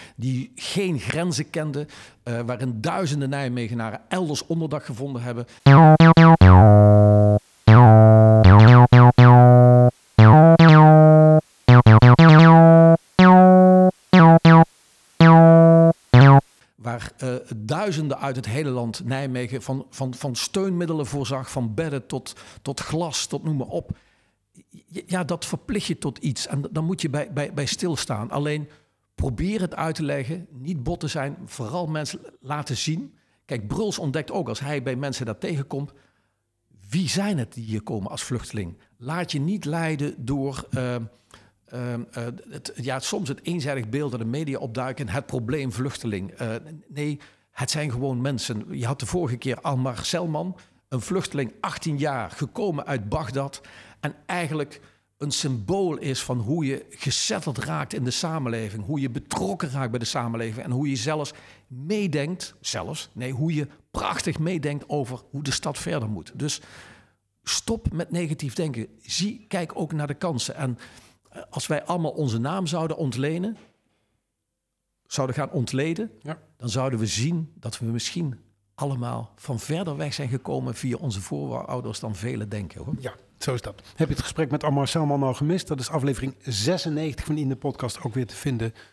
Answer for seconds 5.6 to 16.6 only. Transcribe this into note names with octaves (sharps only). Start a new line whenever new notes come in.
C#3
E3
D#3
E3
E3
F#2
A2
G#2
A2
B2
A2
F#2
G#2
A2
B2
B2
B2
A2
D#3
E3
E3
D#3
B2
A2
B2
E3
D#3
E3
F#3
F#3
E3
E3
E3
B2
C#3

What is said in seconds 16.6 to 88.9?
Waar duizenden uit het hele land Nijmegen van, van, van steunmiddelen voorzag. Van bedden tot, tot glas, tot noem maar op. Ja, dat verplicht je tot iets. En dan moet je bij, bij, bij stilstaan. Alleen probeer het uit te leggen. Niet bot te zijn. Vooral mensen laten zien. Kijk, Bruls ontdekt ook als hij bij mensen daar tegenkomt. Wie zijn het die hier komen als vluchteling? Laat je niet leiden door eh, eh, eh, het, ja, soms het eenzijdig beeld dat de media opduiken. Het probleem vluchteling. Nee, het zijn gewoon mensen. Je had de vorige keer Almar Selman, een vluchteling, 18 jaar, gekomen uit Bagdad. En eigenlijk een symbool is van hoe je gezetteld raakt in de samenleving. Hoe je betrokken raakt bij de samenleving. En hoe je zelfs meedenkt, zelfs, nee, hoe je prachtig meedenkt over hoe de stad verder moet. Dus stop met negatief denken. Zie, kijk ook naar de kansen. En eh, als wij allemaal onze naam zouden ontlenen, zouden gaan ontleden, Ja. dan zouden we zien dat we misschien allemaal van verder weg zijn gekomen via onze voorouders dan velen denken. Hoor. Ja, zo is dat. Heb je het gesprek met Ammar Selman al gemist? Dat is aflevering 96 van In de Podcast ook weer te vinden